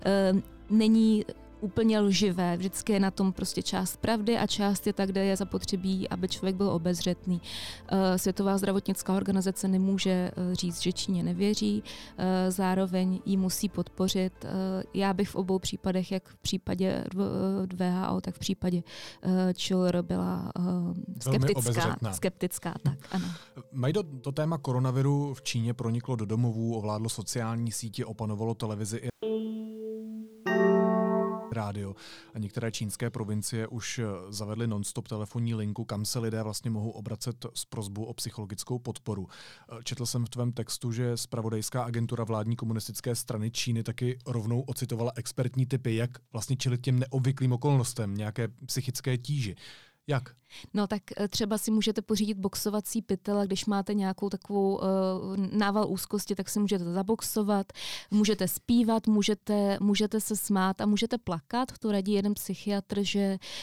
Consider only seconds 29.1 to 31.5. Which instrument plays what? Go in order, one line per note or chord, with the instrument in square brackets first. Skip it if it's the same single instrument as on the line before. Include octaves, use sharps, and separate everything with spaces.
[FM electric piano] A3
[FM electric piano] F#3 G4 A#5 [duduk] A3